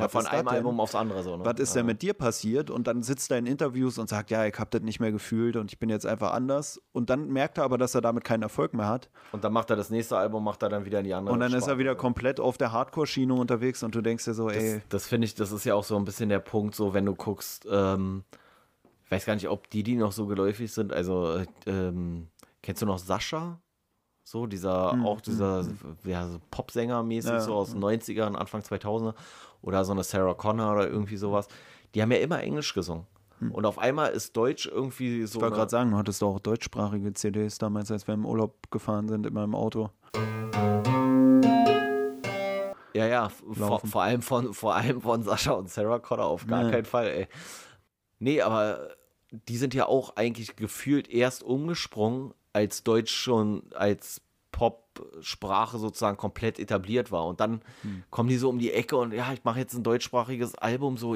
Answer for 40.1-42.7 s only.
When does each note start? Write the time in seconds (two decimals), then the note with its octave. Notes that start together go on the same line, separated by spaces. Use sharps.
40.14 A2
40.53 G#2
40.85 C3
41.43 A#3
41.66 G#4
42.24 G3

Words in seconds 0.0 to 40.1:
Ja, was von ist einem das denn? Album aufs andere so. Ne? Was ist denn mit dir passiert? Und dann sitzt er in Interviews und sagt, ja, ich hab das nicht mehr gefühlt und ich bin jetzt einfach anders. Und dann merkt er aber, dass er damit keinen Erfolg mehr hat. Und dann macht er das nächste Album, macht er dann wieder in die andere Und dann ist er Sparte. wieder komplett auf der Hardcore-Schiene unterwegs und du denkst dir so, ey, Das, finde ich, das ist ja auch so ein bisschen der Punkt, so wenn du guckst, ähm, ich weiß gar nicht, ob die, die noch so geläufig sind, also äh, ähm, kennst du noch Sascha? So, dieser, auch dieser ja, so Popsänger-mäßig, Ja. so aus den 90ern, Anfang 2000er oder so eine Sarah Connor oder irgendwie sowas. Die haben ja immer Englisch gesungen. Und auf einmal ist Deutsch irgendwie so. ich wollte gerade sagen, du hattest doch auch deutschsprachige CDs damals, als wir im Urlaub gefahren sind, immer im Auto.